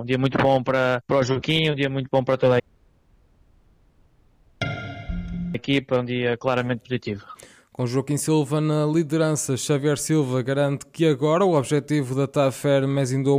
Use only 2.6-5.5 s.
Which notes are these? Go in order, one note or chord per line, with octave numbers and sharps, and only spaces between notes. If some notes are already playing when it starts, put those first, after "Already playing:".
F5
F3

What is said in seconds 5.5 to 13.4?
equipa, um dia claramente positivo. Com Joaquim Silva na liderança, Xavier Silva garante que agora o objetivo da TAFER Mesindou